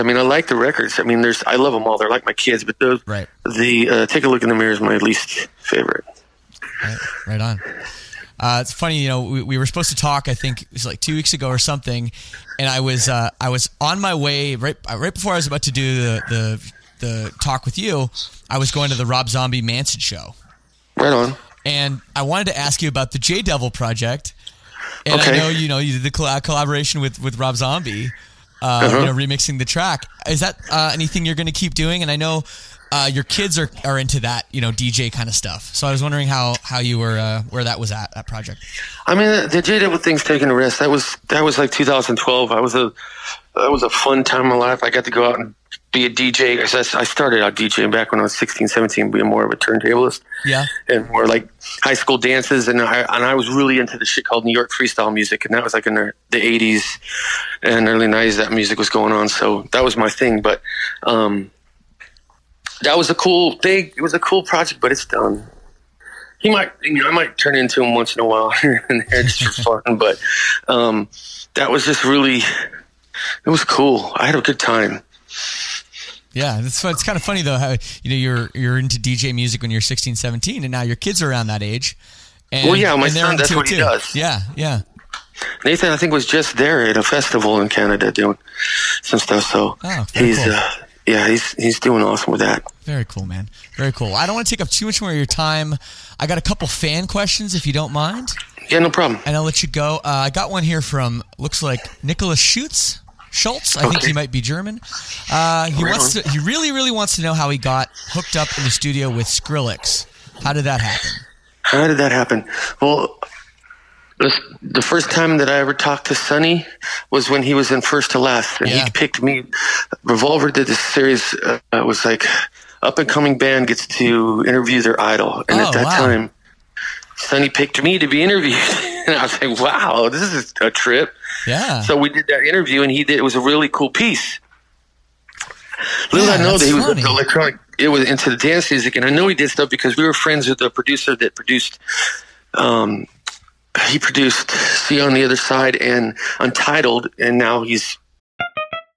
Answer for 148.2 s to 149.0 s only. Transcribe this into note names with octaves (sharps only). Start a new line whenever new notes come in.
F5
D#5
E5